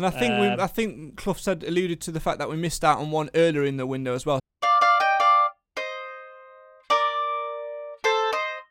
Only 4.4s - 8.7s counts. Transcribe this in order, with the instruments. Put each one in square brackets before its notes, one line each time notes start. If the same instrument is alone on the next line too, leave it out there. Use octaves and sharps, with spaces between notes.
[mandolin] D5 F5
D5 F5
D#5 G5
D5 F5
C5 D#5
A#4 D5
A4 C5
C5 D#5